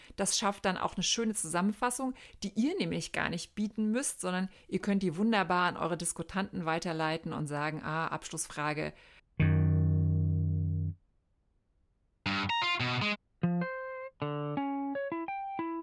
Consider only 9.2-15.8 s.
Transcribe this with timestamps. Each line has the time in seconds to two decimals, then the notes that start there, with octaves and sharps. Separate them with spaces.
9.40 F#2 D#3
12.26 G2
12.50 A#5
12.62 F4
12.80 B2
13.02 G#3
13.43 F3
13.61 C5
14.22 D3
14.57 C#4
14.95 C#5
15.12 E4
15.28 G5
15.59 E4